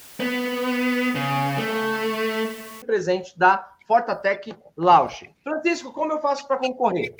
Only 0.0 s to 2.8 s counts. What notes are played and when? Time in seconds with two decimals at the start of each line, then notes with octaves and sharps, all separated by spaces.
0.20 B3
1.15 C#3
1.58 A3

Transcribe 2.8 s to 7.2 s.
presente da Fortatec Launch. Francisco, como eu faço para concorrer?